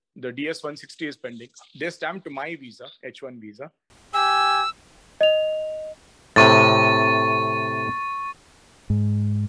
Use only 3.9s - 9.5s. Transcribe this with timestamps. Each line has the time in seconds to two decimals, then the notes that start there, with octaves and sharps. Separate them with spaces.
4.14 G4 G#5 E6
5.21 D#5 F7
6.36 A2 C3 C#6 A6
8.90 G#2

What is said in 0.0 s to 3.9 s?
The DS 160 is pending. They stamped my visa, H1 visa.